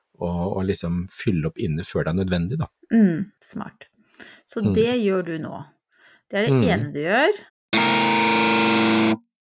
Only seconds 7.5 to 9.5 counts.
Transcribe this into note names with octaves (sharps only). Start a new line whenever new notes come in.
A2 A#4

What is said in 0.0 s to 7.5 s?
å, å liksom fylle opp inne før det er nødvendig, da. Mm, smart. Så Mm. det gjør du nå. Det er det Mm. ene du gjør.